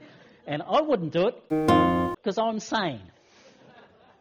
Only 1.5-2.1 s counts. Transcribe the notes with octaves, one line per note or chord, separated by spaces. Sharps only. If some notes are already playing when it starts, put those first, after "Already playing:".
Already playing: D#3
F2 F4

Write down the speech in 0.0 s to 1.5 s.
And I wouldn't do it